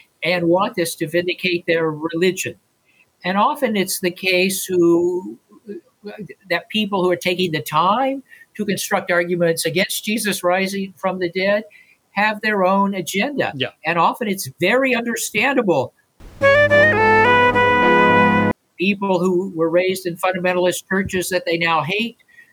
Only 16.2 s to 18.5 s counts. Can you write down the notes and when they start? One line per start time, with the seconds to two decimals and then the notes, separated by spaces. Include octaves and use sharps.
16.41 G#2 C#5
16.55 D5
16.70 F3 G#3 B3 D5
16.83 D#5
16.93 G#4
16.97 G#2 A4
17.25 F3 G#3 B3 B4
17.53 G#2 B4
17.82 F3 G#3 B3
18.09 G#2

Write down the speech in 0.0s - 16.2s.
and want this to vindicate their religion. And often it's the case who that people who are taking the time to construct arguments against Jesus rising from the dead have their own agenda. Yeah. And often it's very understandable.